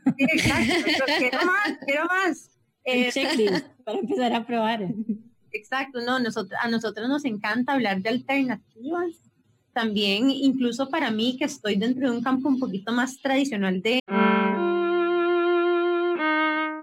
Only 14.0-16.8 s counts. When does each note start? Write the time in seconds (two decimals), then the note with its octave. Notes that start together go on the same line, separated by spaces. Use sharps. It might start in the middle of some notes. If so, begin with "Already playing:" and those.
14.10 G3 A3
14.56 F4
16.18 D#4